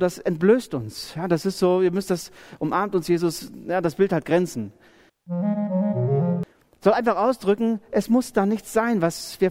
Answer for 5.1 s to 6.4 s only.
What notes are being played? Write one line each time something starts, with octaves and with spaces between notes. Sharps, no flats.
F3
G#3
G#3
F#3
G#3
B2
C#3
F3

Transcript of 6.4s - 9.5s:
Soll einfach ausdrücken, es muss da nichts sein, was wir